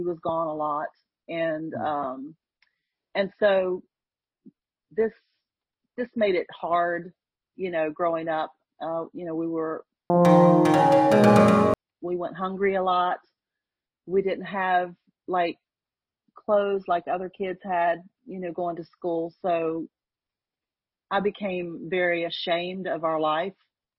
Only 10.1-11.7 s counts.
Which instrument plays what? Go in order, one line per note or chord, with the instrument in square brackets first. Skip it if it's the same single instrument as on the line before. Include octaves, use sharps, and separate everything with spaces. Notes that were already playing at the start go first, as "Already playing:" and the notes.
Already playing: [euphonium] F3
[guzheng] D#3
D#3
C#3
C#3
[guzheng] B2 [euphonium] G#3
[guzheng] A#2
F#2
F#2